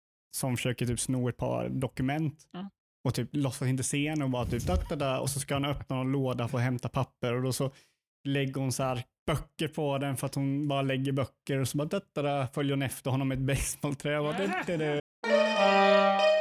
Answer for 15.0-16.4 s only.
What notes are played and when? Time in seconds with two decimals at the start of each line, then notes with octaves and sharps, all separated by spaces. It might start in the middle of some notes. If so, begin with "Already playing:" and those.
15.24 A3 A#4
15.30 D5
15.35 D#5
15.46 D#5
15.56 G3 D#5
16.19 D#5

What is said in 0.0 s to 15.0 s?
som försöker typ sno ett par dokument Ja. och typ låtsas inte se henne och bara typ da, da, da, och så ska han öppna en låda för att hämta papper och då så lägger hon så här böcker på den för att hon bara lägger böcker och så bara da, följer hon efter honom med ett basebollträ och bara